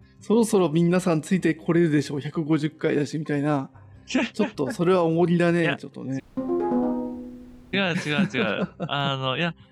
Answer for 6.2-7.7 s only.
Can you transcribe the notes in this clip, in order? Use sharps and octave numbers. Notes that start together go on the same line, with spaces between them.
C4
F4
G#4
B3
D#4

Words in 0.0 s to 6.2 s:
そろそろ皆さんついてこれるでしょう、150回だし、みたいな。ちょっと、それは重りだね、ちょっとね。